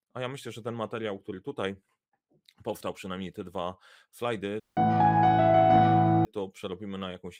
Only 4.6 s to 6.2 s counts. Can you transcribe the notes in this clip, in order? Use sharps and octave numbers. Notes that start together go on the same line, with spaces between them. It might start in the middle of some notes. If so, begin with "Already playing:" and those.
A2 E3 F#5
G#5
F#5
E5
F#5
A2 E3 F#5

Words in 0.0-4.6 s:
A ja myślę, że ten materiał, który tutaj powstał, przynajmniej te dwa slajdy,